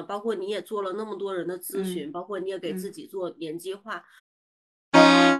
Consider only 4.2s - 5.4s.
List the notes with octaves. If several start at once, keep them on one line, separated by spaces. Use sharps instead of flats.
F3 C#4 D#4 F4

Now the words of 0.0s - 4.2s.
包括你也做了那么多人的咨询，包括你也给自己做年计划，